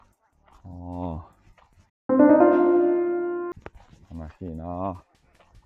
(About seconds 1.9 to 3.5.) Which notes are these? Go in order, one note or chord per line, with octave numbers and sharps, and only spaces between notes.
C4
D4
D#4
F4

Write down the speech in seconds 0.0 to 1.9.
あ